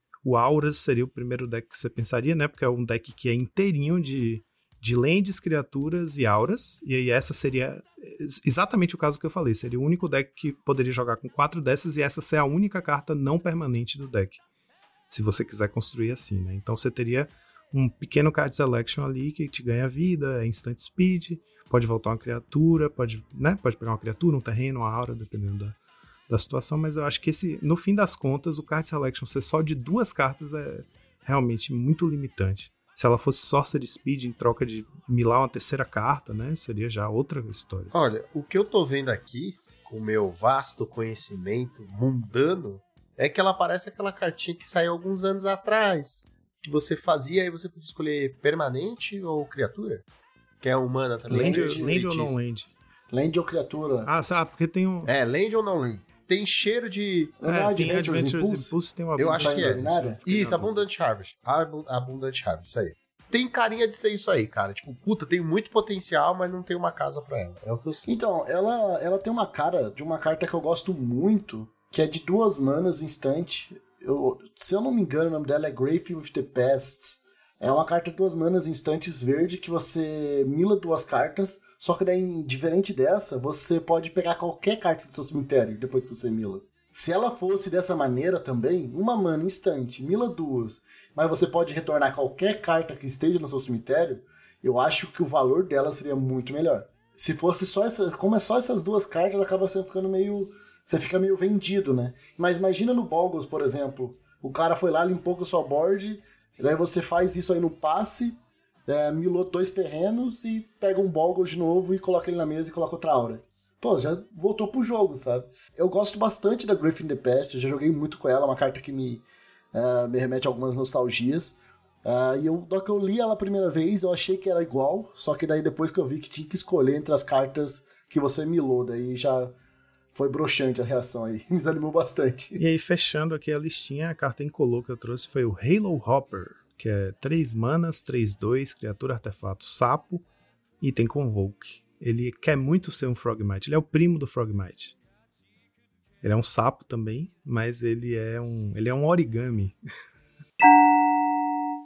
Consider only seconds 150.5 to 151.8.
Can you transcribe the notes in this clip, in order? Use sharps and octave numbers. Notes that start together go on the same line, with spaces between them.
D4 F#5 A#5 B6 E7